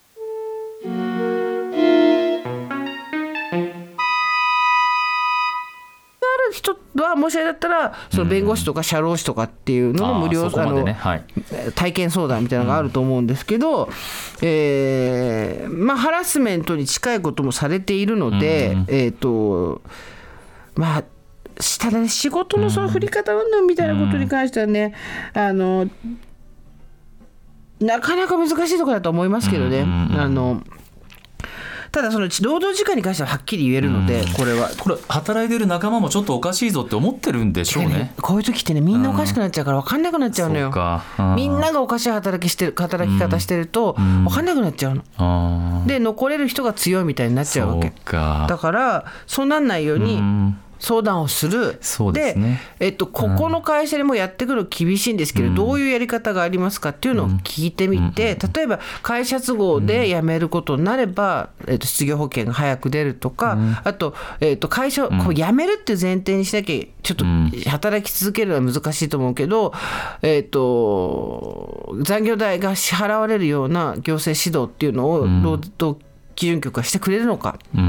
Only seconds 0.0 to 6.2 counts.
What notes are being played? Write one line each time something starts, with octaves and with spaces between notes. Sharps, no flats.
A4
F#3 A#3 F#4
A#4
A#3 D#4 F4 E5
B2
C#4
A#5
D#4
A5
F3
B5 D#6